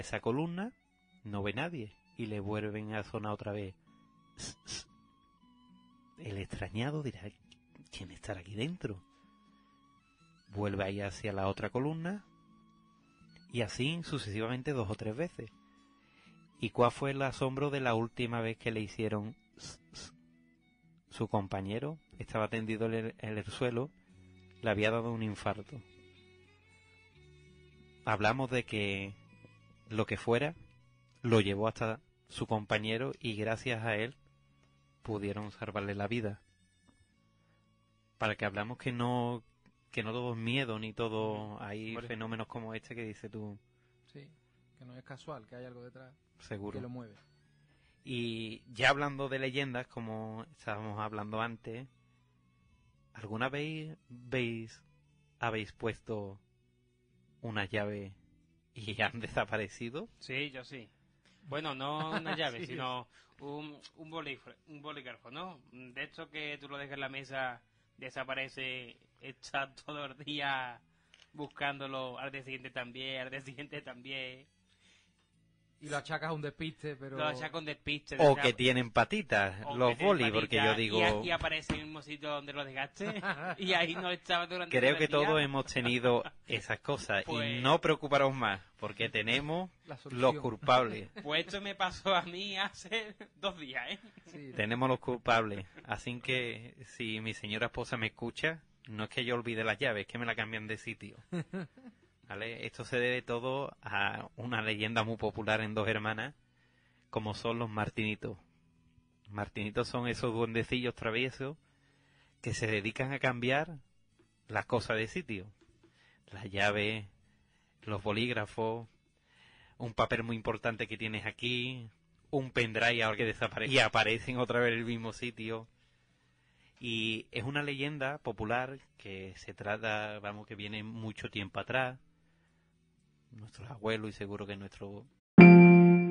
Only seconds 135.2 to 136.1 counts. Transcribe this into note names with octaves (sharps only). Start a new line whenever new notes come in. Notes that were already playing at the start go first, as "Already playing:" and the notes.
F3 F4 D7